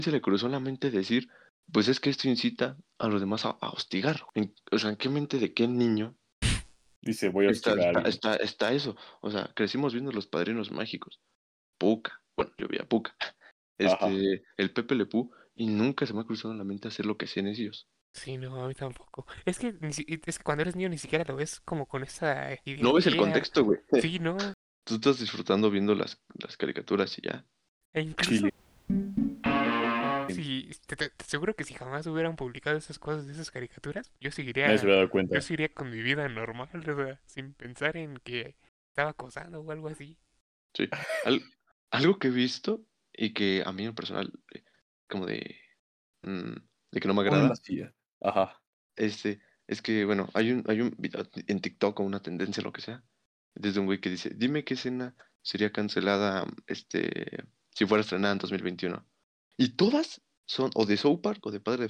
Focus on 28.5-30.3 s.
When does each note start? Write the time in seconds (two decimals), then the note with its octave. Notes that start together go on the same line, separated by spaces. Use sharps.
28.90 G3 A#3
29.17 A3 C#4
29.46 C#3 A#3 D4
29.65 A#2
29.84 A#2
30.03 C#3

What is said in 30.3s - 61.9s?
si, te, te- te aseguro que si jamás hubieran publicado esas cosas de esas caricaturas, yo seguiría, dado cuenta. yo seguiría con mi vida normal, o sea, sin pensar en que estaba acosando o algo así. Al- algo que he visto y que a mí en personal, eh, como de, mm, de que no me agrada. Ajá. este, es que, bueno, hay un, hay un video en TikTok o una tendencia, lo que sea, desde un güey que dice, dime qué escena sería cancelada este si fuera estrenada en 2021. Y todas son o de South Park o de Padre de